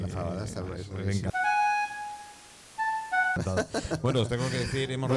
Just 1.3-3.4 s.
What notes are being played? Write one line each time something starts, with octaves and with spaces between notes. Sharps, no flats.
F#5
G#5
A5
F#5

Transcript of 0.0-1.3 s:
la fabada está me es he buenísima.